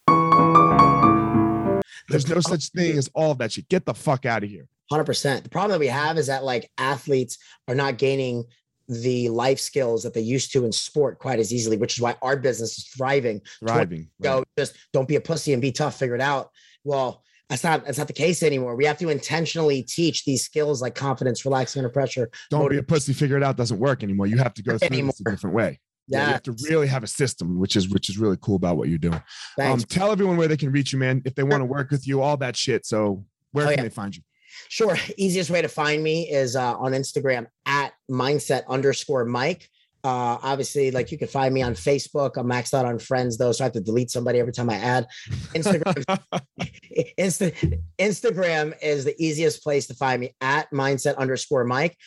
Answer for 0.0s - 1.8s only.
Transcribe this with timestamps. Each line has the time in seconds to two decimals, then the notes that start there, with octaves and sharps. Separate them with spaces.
0.08 E3 C#6
0.32 C#6
0.39 E3
0.55 D6
0.71 C#2
0.79 C#6
1.03 A2 D6
1.34 A2
1.65 G3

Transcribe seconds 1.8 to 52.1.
There's no such thing as all of that shit. Get the fuck out of here. 100%. The problem that we have is that like athletes are not gaining the life skills that they used to in sport quite as easily, which is why our business is thriving. Thriving. Go right. just don't be a pussy and be tough, figure it out. Well, that's not that's not the case anymore. We have to intentionally teach these skills like confidence, relaxing under pressure. Don't motivation. be a pussy, figure it out doesn't work anymore. You have to go through anymore. this a different way. Yeah. yeah. you have to really have a system, which is which is really cool about what you're doing. Um, tell everyone where they can reach you, man, if they want to work with you, all that shit. So where oh, can yeah. they find you? Sure. Easiest way to find me is uh, on Instagram at mindset underscore Mike. Uh, obviously, like you can find me on Facebook. I'm maxed out on friends though, so I have to delete somebody every time I add. Instagram, Insta, Instagram is the easiest place to find me at mindset underscore Mike.